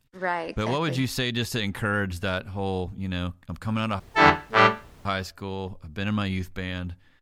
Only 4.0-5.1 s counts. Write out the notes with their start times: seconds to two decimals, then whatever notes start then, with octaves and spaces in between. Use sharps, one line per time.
4.15 E2 D3 G3 E4 A4
4.53 A2 G3 D4 G4